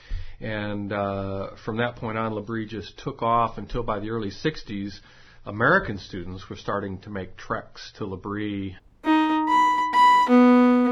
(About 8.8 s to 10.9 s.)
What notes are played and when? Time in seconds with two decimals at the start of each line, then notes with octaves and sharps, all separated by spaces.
9.05 D#4
9.49 B5
9.93 B5
10.29 B3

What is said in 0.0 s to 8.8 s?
And uh, from that point on, L'Abri just took off until by the early 60s, American students were starting to make treks to L'Abri.